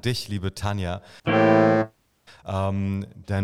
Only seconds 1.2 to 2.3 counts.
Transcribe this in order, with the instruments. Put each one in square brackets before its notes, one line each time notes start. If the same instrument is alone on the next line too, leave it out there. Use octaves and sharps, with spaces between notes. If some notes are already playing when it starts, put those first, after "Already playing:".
[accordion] A2 [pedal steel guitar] E3 A#3 E4 G4 C5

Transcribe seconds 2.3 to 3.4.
Ähm, dein